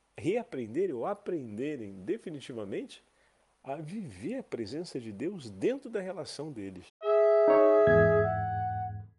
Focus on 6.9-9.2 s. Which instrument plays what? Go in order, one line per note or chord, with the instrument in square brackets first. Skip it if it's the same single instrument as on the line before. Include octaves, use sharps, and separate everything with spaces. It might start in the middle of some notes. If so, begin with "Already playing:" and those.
[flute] G#4 [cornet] E5
[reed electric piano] D#4 C#5
E2 G#2 G#6
[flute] F#5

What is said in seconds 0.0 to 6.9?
reaprenderem ou aprenderem definitivamente a viver a presença de Deus dentro da relação deles.